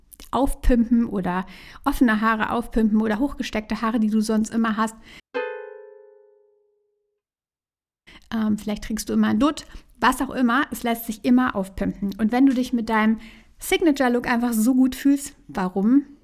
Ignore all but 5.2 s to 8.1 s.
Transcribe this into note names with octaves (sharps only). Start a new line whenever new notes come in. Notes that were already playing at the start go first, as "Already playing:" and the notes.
G#4 A4 B4 C5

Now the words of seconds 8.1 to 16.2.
Ähm, vielleicht trägst du immer ein Dutt, was auch immer. Es lässt sich immer aufpimpen. Und wenn du dich mit deinem Signature-Look einfach so gut fühlst, warum